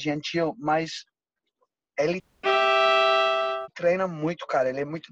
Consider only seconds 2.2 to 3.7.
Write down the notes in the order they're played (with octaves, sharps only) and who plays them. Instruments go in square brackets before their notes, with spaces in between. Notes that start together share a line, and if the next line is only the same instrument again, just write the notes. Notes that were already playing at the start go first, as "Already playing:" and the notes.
[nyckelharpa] G4 E5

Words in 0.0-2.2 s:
gentil, mas ele